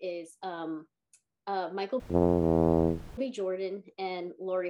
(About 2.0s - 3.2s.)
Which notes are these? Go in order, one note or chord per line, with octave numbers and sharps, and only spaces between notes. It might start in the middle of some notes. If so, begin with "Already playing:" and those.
F2
E2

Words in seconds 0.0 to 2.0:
is um, uh, Michael